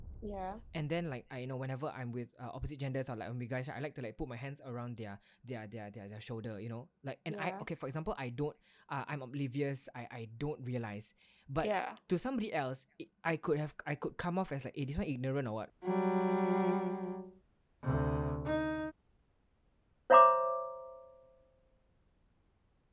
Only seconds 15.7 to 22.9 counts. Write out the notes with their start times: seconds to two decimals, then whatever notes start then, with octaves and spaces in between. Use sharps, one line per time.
15.84 F#3 G3
17.82 D2 C3
18.45 D#4
20.10 C5 C#5 E5 A#5 C6 D6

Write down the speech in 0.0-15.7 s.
Yeah. And then like I you know whenever I'm with uh, opposite genders or like when we guys, I like to like put my hands around their their their their, their shoulder, you know, like and I okay for example I don't uh, I'm oblivious I I don't realize, but Yeah. to somebody else I could have I could come off as like hey this one ignorant or what?